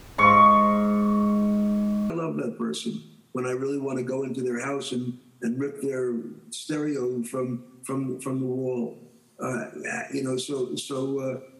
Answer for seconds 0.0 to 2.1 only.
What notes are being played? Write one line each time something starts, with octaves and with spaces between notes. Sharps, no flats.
G#2 C#6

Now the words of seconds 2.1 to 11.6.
love that person? When I really want to go into their house and, and rip their stereo from from from the wall, uh, you know. So so uh,